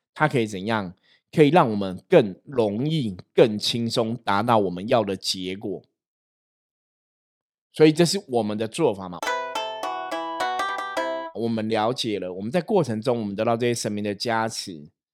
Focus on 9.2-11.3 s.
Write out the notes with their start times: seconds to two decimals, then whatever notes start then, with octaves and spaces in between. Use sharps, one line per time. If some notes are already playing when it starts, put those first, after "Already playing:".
9.23 A4
9.26 C3 B4
9.55 C3 A4
9.83 E3 F#4
10.11 E3 E4
10.40 B2 F#4
10.59 G4
10.69 B2
10.78 G4
10.97 C3 E4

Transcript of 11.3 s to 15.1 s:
我们了解了，我们在过程中，我们得到这些神明的加持，